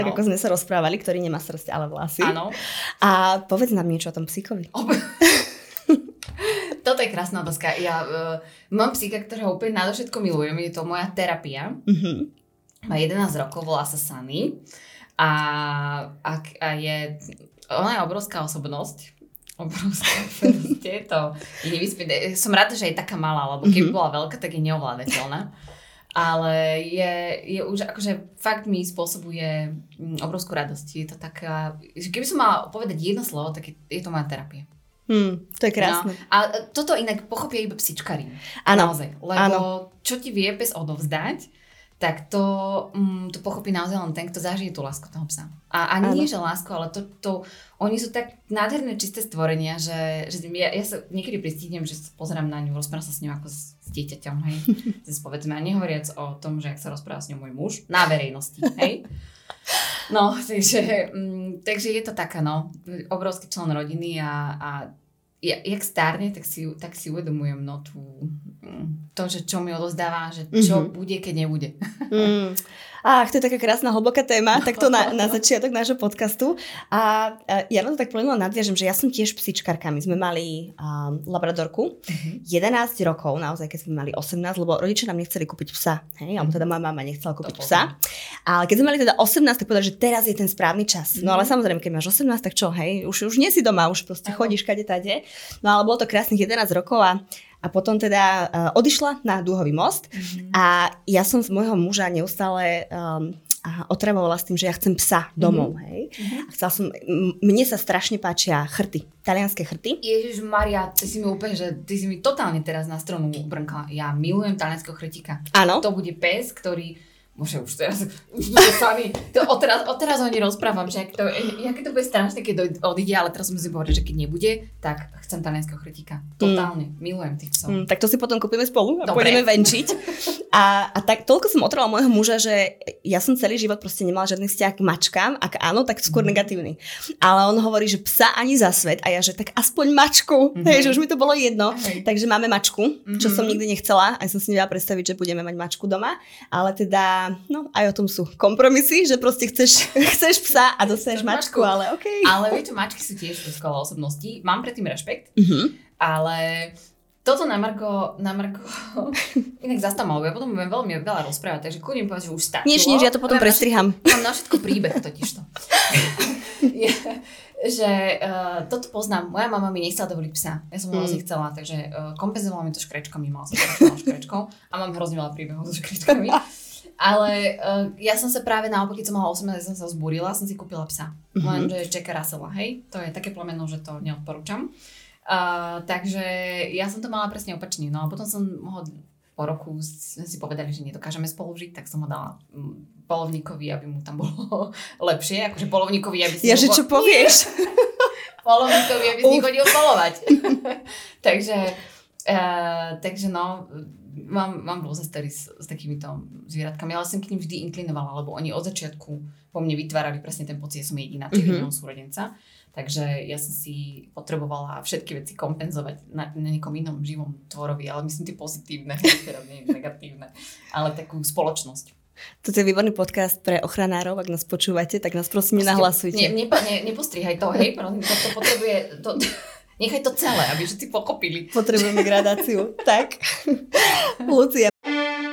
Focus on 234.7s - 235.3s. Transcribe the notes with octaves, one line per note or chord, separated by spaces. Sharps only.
D4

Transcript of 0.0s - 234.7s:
tak ako sme sa rozprávali, ktorý nemá srst, ale vlasy. Áno. A povedz nám niečo o tom psíkovi. Toto je krásna otázka. Ja uh, mám psíka, ktorého úplne nadovšetko milujem. Je to moja terapia. Uh-huh. Má 11 rokov, volá sa Sunny. A, a, a je, ona je obrovská osobnosť obrovská proste to je nevyspieť. Som rada, že je taká malá, lebo keby mm-hmm. bola veľká, tak je neovládateľná. Ale je, je už akože fakt mi spôsobuje mm, obrovskú radosť. Je to taká, keby som mala povedať jedno slovo, tak je, je to moja terapia. Hmm, to je krásne. No, a toto inak pochopia iba psičkari. Áno. Naozaj. Lebo ano. čo ti vie pes odovzdať, tak to, mm, to pochopí naozaj len ten, kto zažije tú lásku toho psa. A ani ano. nie, že lásku, ale to, to, oni sú tak nádherné čisté stvorenia, že, že ja, ja sa niekedy pristídnem, že pozerám na ňu, rozprávam sa s ňou ako s, s dieťaťom, hej. Zes povedzme, a nehovoriac o tom, že ak sa rozpráva s ňou môj muž, na verejnosti, hej. No, takže, mm, takže je to taká, no, obrovský člen rodiny a, a jak stárne, tak si, tak si uvedomujem no, tú, to, že čo mi odozdáva, že čo mm-hmm. bude, keď nebude. Mm. Ach, to je taká krásna, hlboká téma, tak to na, na začiatok nášho podcastu. A, a ja to tak plynula nadviažem, že ja som tiež psičkarka. My sme mali um, labradorku, mm-hmm. 11 rokov, naozaj, keď sme mali 18, lebo rodičia nám nechceli kúpiť psa. Hej? Alebo teda moja mama nechcela kúpiť to psa. Ale keď sme mali teda 18, tak povedali, že teraz je ten správny čas. No ale mhm. samozrejme, keď máš 18, tak čo, hej, už, už nie si doma, už proste chodíš kade tade. No ale bolo to krásnych 11 rokov a a potom teda uh, odišla na Dúhový most mm-hmm. a ja som z môjho muža neustále um, a otravovala s tým, že ja chcem psa domov, mm-hmm. hej. Mm-hmm. A chcela som, mne sa strašne páčia chrty, talianské chrty. Ježiš Maria, ty si mi úplne, že ty si mi totálne teraz na stranu brnkala. Ja milujem talianského chrtika. Áno. To bude pes, ktorý Môže už teraz, už to sami, to odteraz, odteraz o rozprávam, že to, aké to bude strašné, keď odíde, ale teraz som si povedať, že keď nebude, tak chcem talianského chrytika. Totálne, mm. milujem tých psov. Mm, tak to si potom kúpime spolu a Dobre. pôjdeme venčiť. A, a tak toľko som otrvala môjho muža, že ja som celý život proste nemala žiadny vzťah k mačkám, ak áno, tak skôr mm. negatívny. Ale on hovorí, že psa ani za svet a ja, že tak aspoň mačku, mm-hmm. hej, že už mi to bolo jedno. Hej. Takže máme mačku, čo mm-hmm. som nikdy nechcela, aj som si nevedela predstaviť, že budeme mať mačku doma, ale teda no aj o tom sú kompromisy, že proste chceš, chceš psa a dostaneš mačku, mačku, ale. Okay. Ale viete, mačky sú tiež skvelé osobnosti. Mám predtým rešpekt, uh-huh. ale toto na Marko, na Marko, inak zastamal, ja potom budem veľmi veľa rozprávať, takže kľudne povedať, že už stačilo. Nie, nie, ja to potom prestriham. Mám na všetko príbeh totiž to. je, že uh, toto poznám. Moja mama mi nechcela dovoliť psa. Ja som ho mm. chcela, takže uh, kompenzovala mi to škrečkami. Mala som škrečkou a mám hrozne veľa príbehov so škrečkami. Ale uh, ja som sa práve naopak, keď som mala 18, som sa zburila, som si kúpila psa. Mm-hmm. Lenže Jacka Russella, hej, to je také plemeno, že to neodporúčam. Uh, takže ja som to mala presne opačne. No a potom som ho po roku sme si povedali, že nedokážeme spolu žiť, tak som ho dala mm, polovníkovi, aby mu tam bolo lepšie. Akože polovníkovi, aby si... Ja, že čo povieš? polovníkovi, aby si chodil polovať. takže, uh, takže no, mám, mám rôzne story s, s takýmito zvieratkami, ale som k ním vždy inklinovala, lebo oni od začiatku po mne vytvárali presne ten pocit, že som jediná, mm-hmm. súrodenca. Takže ja som si potrebovala všetky veci kompenzovať na, na niekom inom živom tvorovi, ale myslím tie pozitívne, teda nie negatívne, ale takú spoločnosť. Toto je výborný podcast pre ochranárov, ak nás počúvate, tak nás prosím nenahlasujte. Ne, ne, ne, nepostrihaj to, hej, to potrebuje, to, Nechaj to celé, aby všetci pochopili. Potrebujeme gradáciu. tak. Lucia,